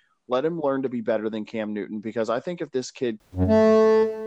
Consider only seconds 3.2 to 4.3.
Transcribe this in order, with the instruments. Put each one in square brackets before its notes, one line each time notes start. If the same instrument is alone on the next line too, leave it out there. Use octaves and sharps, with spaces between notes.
[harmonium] F#2
A3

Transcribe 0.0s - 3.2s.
Let him learn to be better than Cam Newton because I think if this kid